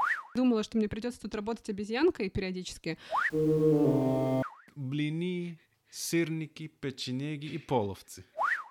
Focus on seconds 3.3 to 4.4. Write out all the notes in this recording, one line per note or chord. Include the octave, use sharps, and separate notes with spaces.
D#3
D#3
D#3
D3
C3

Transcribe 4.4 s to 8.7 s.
Блины, сырники, печенеги и половцы.